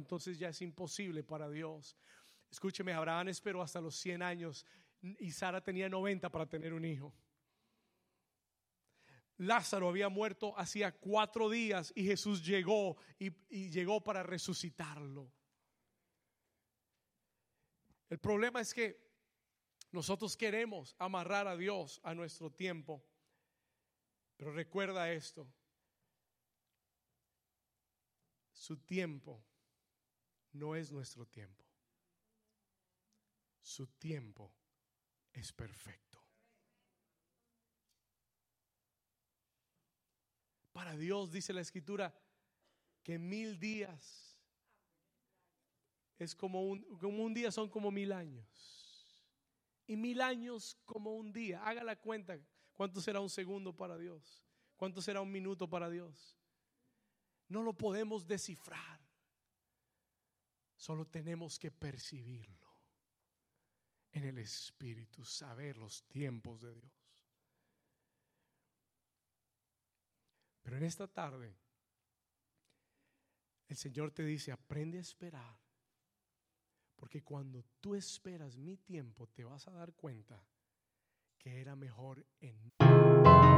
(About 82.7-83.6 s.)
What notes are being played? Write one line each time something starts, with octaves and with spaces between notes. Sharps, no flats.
C3 D#3 E4 F4 G#4
F2 B4 E5 C6
D#4